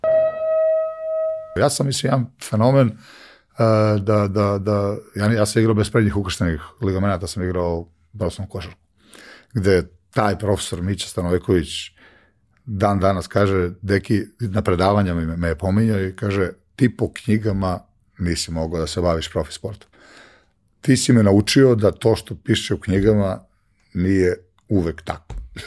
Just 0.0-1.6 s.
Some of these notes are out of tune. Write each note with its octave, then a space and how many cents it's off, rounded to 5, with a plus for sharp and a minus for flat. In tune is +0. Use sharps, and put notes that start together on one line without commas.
D#5 +40